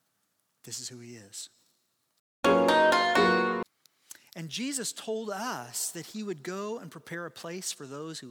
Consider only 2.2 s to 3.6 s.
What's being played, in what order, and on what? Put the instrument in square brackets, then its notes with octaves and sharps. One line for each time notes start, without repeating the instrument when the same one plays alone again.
[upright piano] F#3 A#3 F4 G#4 B4 [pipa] C#4
[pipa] D#4
F4
[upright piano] F#3 A#3 F4 G#4 B4 [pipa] F#4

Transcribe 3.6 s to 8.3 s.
And Jesus told us that he would go and prepare a place for those who